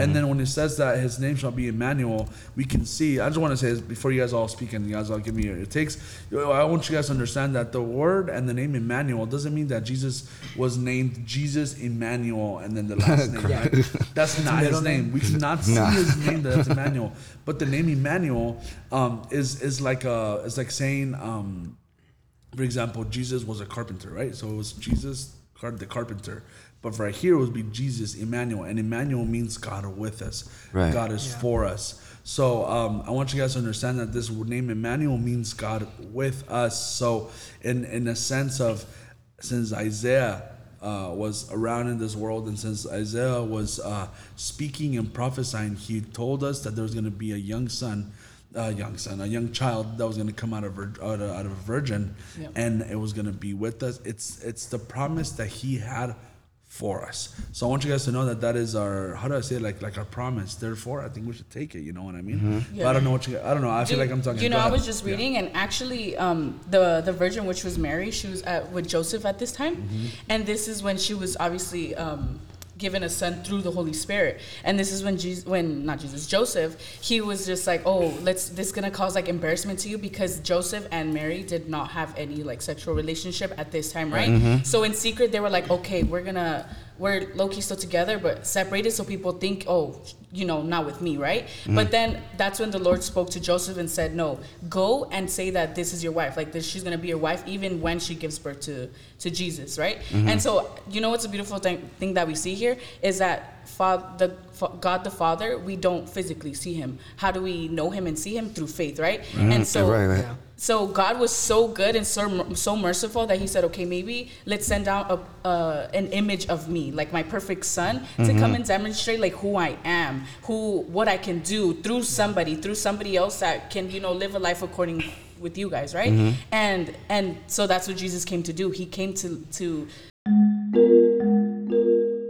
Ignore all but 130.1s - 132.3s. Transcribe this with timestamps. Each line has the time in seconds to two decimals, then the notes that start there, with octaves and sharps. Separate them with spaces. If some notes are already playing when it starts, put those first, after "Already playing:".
130.26 G#3
130.74 B3 F4 A#4
131.20 G#3
131.67 B3 F4 A#4